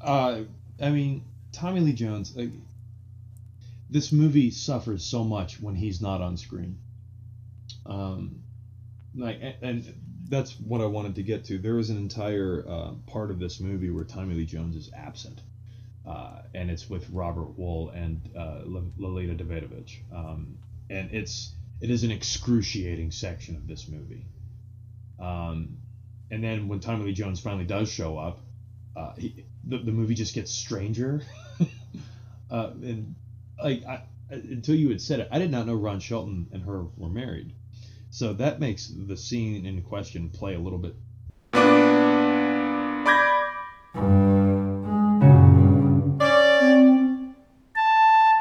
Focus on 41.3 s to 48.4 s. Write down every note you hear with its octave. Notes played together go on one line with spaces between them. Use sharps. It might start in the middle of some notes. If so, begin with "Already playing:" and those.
A#2 B3 D4 D6
D5 B5 D6 G6 G#6 A#6
G2
G#3
F#2 A#2 C#3 F#4
G2
C#4 D5
C4
A5